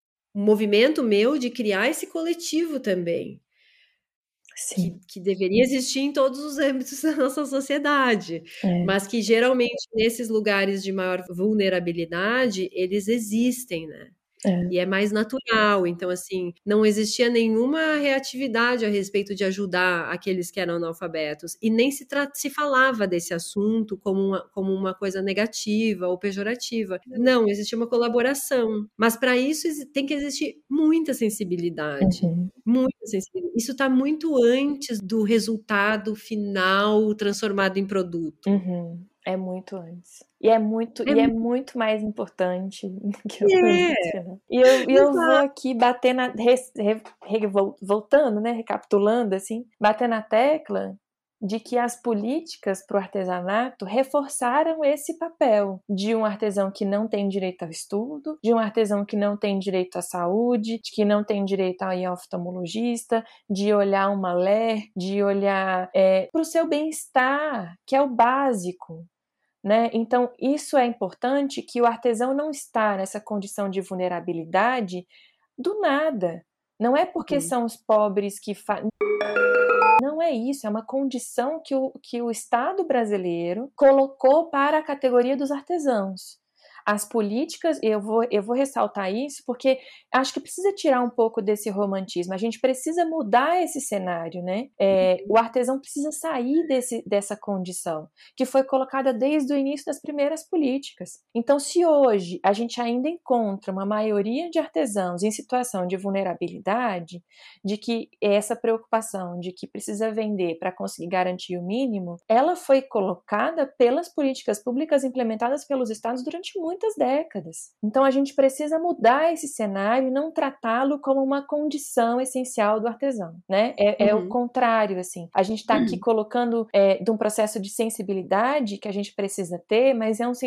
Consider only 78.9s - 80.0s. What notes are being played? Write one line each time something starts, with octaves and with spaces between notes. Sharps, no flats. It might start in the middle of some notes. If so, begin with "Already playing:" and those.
G#4
D#5
B4
B4
A#4
A5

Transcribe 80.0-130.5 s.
Não é isso, é uma condição que o, que o Estado brasileiro colocou para a categoria dos artesãos as políticas, eu vou, eu vou ressaltar isso porque acho que precisa tirar um pouco desse romantismo. A gente precisa mudar esse cenário, né? É, o artesão precisa sair desse, dessa condição que foi colocada desde o início das primeiras políticas. Então, se hoje a gente ainda encontra uma maioria de artesãos em situação de vulnerabilidade, de que essa preocupação de que precisa vender para conseguir garantir o mínimo, ela foi colocada pelas políticas públicas implementadas pelos estados durante muito muitas décadas. Então a gente precisa mudar esse cenário e não tratá-lo como uma condição essencial do artesão, né? É, uhum. é o uhum. contrário, assim. A gente está aqui uhum. colocando é, de um processo de sensibilidade que a gente precisa ter, mas é um,